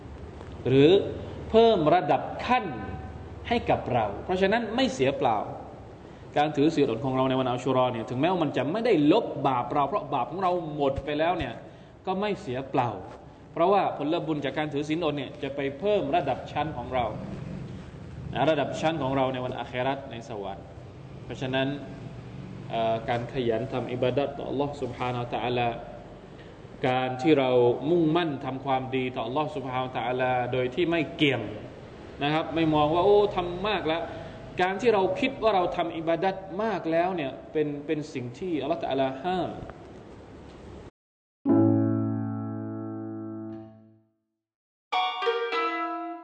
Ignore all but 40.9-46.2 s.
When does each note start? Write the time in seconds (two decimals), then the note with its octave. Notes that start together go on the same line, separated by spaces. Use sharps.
41.45 A2 C#4
44.92 F#5 A#5 C#6 D6
45.22 G4 A#4
45.52 E4 F5 E6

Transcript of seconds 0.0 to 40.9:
หรือเพิ่มระดับขั้นให้กับเรา เพราะฉะนั้นไม่เสียเปล่าการถือศีลอดของเราในวันอัชุรอเนี่ยถึงแม้ว่ามันจะไม่ได้ลบบาปเรา เพราะบาปของเราหมดไปแล้วเนี่ยก็ไม่เสียเปล่าเพราะว่าผลบุญจากการถือศีลอดเนี่ยจะไปเพิ่มระดับชั้นของเราระดับชั้นของเราในวันอาคราตในสวรรค์เพราะฉะนั้น การขยันทำอิบาดัตต่อ Allah سبحانه และ تعالى การที่เรา มุ่งมั่นทำความดีต่อ Allah سبحانه และ تعالى โดยที่ไม่เกี่ยง นะครับไม่มองว่าโอ้ทำมากแล้วการที่เราคิดว่าเราทำอิบาดัตมากแล้วเนี่ยเป็นเป็นสิ่งที่อัลลอฮฺตะลาห้าม